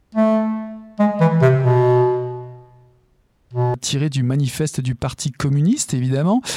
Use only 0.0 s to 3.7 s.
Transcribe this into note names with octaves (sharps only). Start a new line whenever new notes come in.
A3
G#3
E3
C3
B2
B2